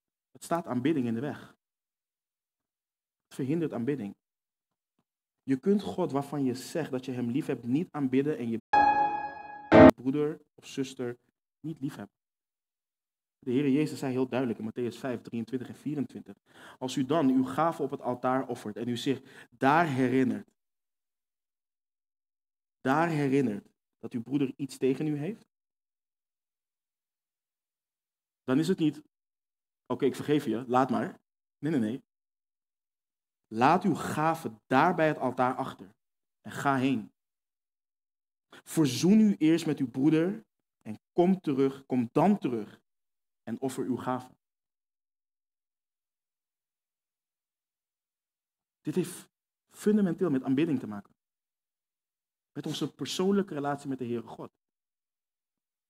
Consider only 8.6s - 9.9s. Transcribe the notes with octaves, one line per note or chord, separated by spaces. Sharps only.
G#5
D#2 A2 E3 C4 D#4